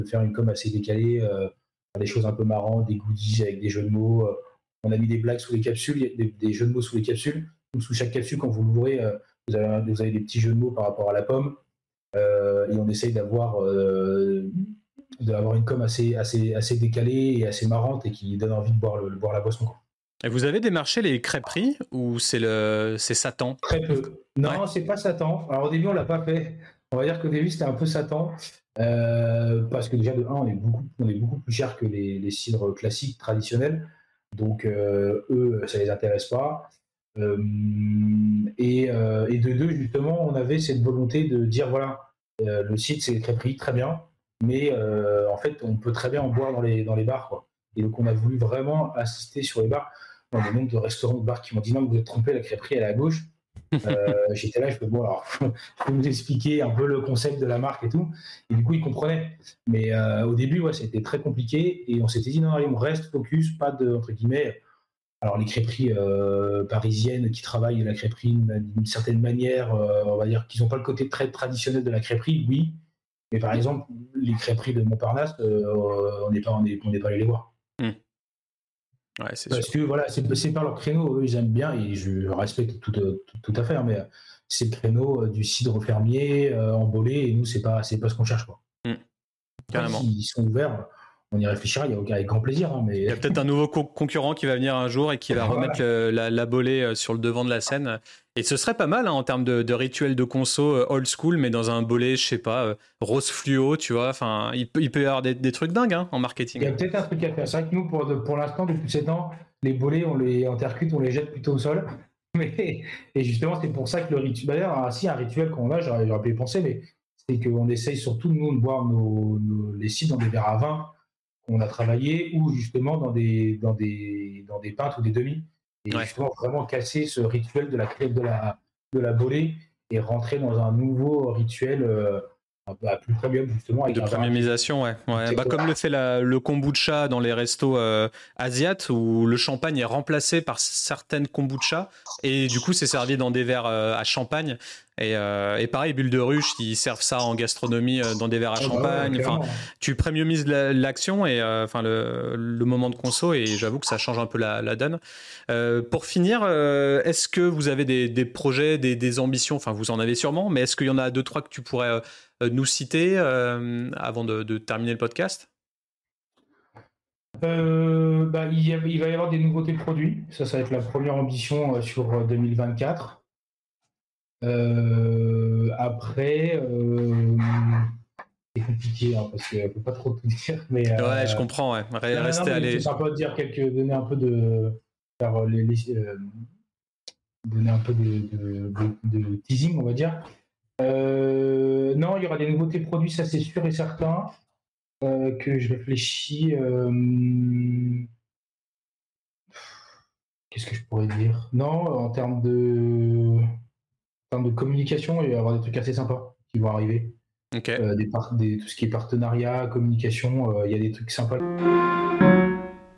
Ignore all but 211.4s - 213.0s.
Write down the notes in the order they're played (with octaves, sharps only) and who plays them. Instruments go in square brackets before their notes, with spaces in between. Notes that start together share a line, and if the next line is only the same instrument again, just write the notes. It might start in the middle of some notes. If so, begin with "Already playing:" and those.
Already playing: [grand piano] F3
[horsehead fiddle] F4
[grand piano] F#3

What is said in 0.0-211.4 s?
de faire une com assez décalée, des choses un peu marrantes, des goodies avec des jeux de mots. on a mis des blagues sous les capsules, des, des, jeux de mots sous les capsules. Donc, sous chaque capsule, quand vous l'ouvrez, vous avez des petits jeux de mots par rapport à la pomme. Euh, et on essaye d'avoir euh, d'avoir une com assez, assez, assez décalée et assez marrante et qui donne envie de boire, le, boire la boisson. Et vous avez démarché les crêperies ou c'est le c'est Satan? Très peu. Non, c'est pas Satan. Alors au début on l'a pas fait. On va dire qu'au début c'était un peu Satan euh, parce que déjà de 1 on est beaucoup on est beaucoup plus cher que les, les cidres classiques traditionnels. Donc eux ça les intéresse pas. Euh, et, euh, et, de deux, justement, on avait cette volonté de dire voilà, euh, le site c'est crêperie, très bien, mais en fait, on peut très bien en boire dans les, dans les bars. Quoi. Et donc, on a voulu vraiment assister sur les bars. dans le nombre de restaurants, de bars qui m'ont dit non, vous êtes trompé, la crêperie est à gauche. J'étais là, je fais bon, alors, je peux expliquer un peu le concept de la marque et tout. Et du coup, ils comprenaient. Mais au début, ouais, c'était très compliqué. Et on s'était dit, non, allez, on reste focus, pas de, entre guillemets, alors les crêperies euh, parisiennes qui travaillent la crêperie d'une certaine manière, euh, on va dire qu'ils n'ont pas le côté très traditionnel de la crêperie, oui. Mais par exemple, les crêperies de Montparnasse, euh, on n'est pas, on on pas allé les voir. Hmm. Parce que voilà, c'est pas leur créneau, eux ils aiment bien et je respecte tout, tout, à fait, hein, mais c'est le créneau du cidre fermier, embolé, et nous c'est pas, pas ce qu'on cherche quoi. Hmm. Carrément. Ils sont ouverts on y réfléchira, il y a avec grand plaisir. Hein, mais... Il y a peut-être un nouveau concurrent qui va venir un jour et qui va remettre la, la, bolée euh, sur le devant de la scène. Et ce serait pas mal hein, en termes de, de rituel de conso euh, old school, mais dans un bolet, je sais pas, euh, rose fluo, tu vois. Enfin, il peut, il peut y avoir des, trucs dingues hein, en marketing. Il y a peut-être un truc à faire. C'est vrai que nous, pour, pour l'instant, depuis 7 ans, les bolets, on les en on les jette plutôt au sol. Mais, et justement, c'est pour ça que le rituel. D'ailleurs, si un rituel qu'on a, j'aurais pu y penser, mais c'est qu'on essaye surtout, nous, de boire nos, les cibles dans des verres à vin on a travaillé ou justement dans des, dans des, dans des pintes ou des demi. Et justement, vraiment casser ce rituel de la crêpe de la, de la bolée et rentrer dans un nouveau rituel euh, plus premium justement. de premiumisation, ouais. ouais. Bah, comme le fait le kombucha dans les restos euh, asiates où le champagne est remplacé par certaines kombucha et du coup c'est servi dans des verres euh, à champagne. Et, euh, et, pareil, Bulle de Ruche, ils servent ça en gastronomie euh, dans des verres à ah bah champagne. enfin, tu premiumises l'action et euh, enfin le, le, moment de conso. Et j'avoue que ça change un peu la, la donne. Euh, pour finir, est-ce que vous avez des, des projets, des, des, ambitions? Enfin, vous en avez sûrement, mais est-ce qu'il y en a deux trois que tu pourrais nous citer avant de, de, terminer le podcast? Bah, il, y a, il, va y avoir des nouveautés de produits. Ça, ça va être la première ambition sur 2024. Euh, après, euh, c'est compliqué hein, parce qu'on peut pas trop tout dire. Mais, ouais, euh, je comprends. Ouais. Rester C'est sympa de dire quelques, donner un peu de, faire les, donner un peu de, de, teasing, on va dire. non, il y aura des nouveautés produits, ça c'est sûr et certain. que je réfléchis. Qu'est-ce que je pourrais dire? Non, en termes de termes de communication, il va y avoir des trucs assez sympas qui vont arriver. Euh, des, tout ce qui est partenariat, communication, euh, il y a des trucs sympas